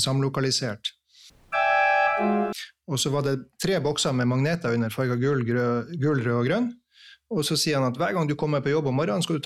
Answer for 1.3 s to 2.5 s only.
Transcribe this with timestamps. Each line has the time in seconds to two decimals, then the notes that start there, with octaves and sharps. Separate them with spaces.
1.53 D5 E5 G5 G#5 D6 E6
2.18 G#3 F4 F#4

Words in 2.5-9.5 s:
Og så var det tre bokser med magneter under farga gul, gul, rød og grønn. Og så sier han at hver gang du kommer på jobb om morgenen, skal du